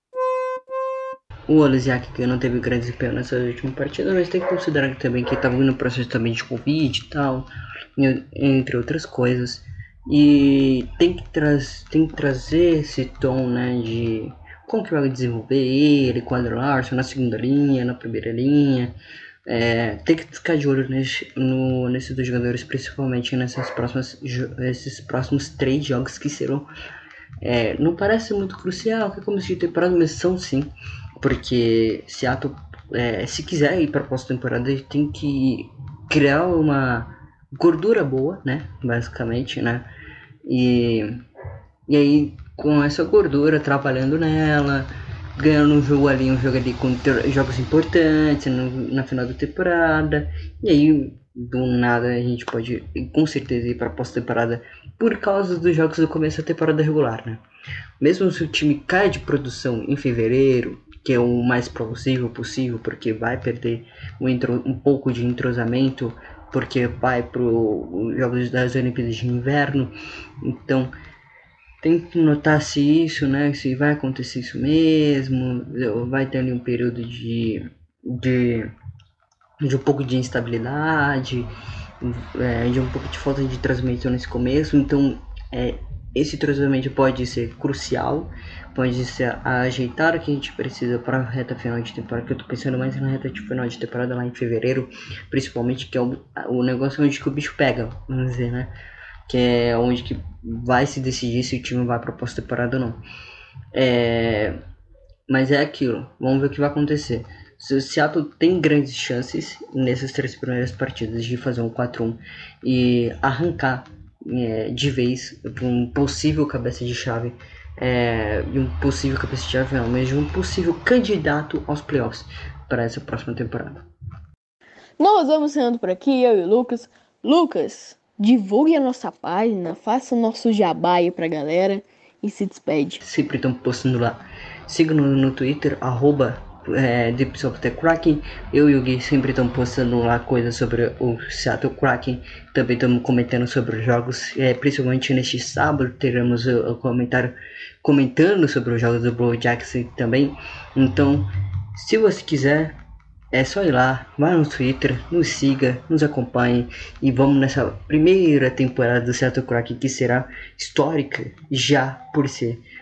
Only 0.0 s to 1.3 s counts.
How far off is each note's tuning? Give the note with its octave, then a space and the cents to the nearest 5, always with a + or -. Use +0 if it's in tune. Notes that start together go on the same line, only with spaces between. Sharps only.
C5 -30
C5 +10